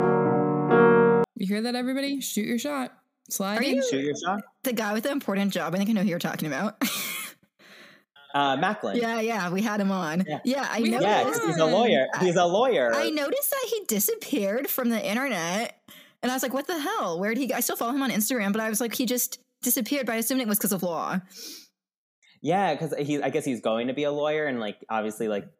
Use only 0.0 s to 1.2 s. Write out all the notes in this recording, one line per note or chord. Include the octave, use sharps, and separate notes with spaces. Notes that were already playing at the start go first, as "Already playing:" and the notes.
Already playing: D3 F#3 A#3
D3
F#3 A#3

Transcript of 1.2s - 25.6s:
You hear that, everybody? Shoot your shot. Slide Are in. you- Shoot your shot. The guy with the important job. I think I know who you're talking about. Uh, Macklin. yeah, yeah, we had him on. Yeah. Yeah, I know. Yeah, he's a lawyer. He's a lawyer. I noticed that he disappeared from the internet, and I was like, "What the hell? Where did he? go? I still follow him on Instagram, but I was like, he just disappeared. But I assumed it was because of law. Yeah, because he, I guess he's going to be a lawyer, and like obviously, like